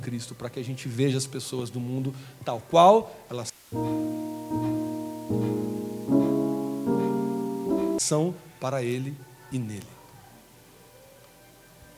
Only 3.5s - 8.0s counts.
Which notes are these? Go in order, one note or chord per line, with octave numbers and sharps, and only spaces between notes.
A#2 A#3 D#4
A#2 A#3 D#4
A#2 G#3 D#4
C#3 G#3 C#4 E4
C#3 G3 A#3
G3 C#4 E4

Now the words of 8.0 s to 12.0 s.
são para Ele e nele.